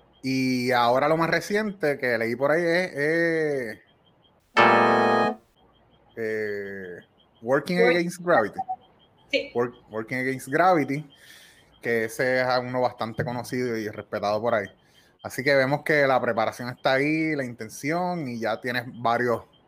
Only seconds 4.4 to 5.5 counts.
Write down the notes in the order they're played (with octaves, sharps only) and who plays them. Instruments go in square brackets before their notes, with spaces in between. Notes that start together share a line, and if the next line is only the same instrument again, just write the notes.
[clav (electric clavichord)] A#2 G3 A4 [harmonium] A3 B3 [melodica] D#5 G#5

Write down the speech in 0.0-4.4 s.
Y ahora lo más reciente que leí por ahí es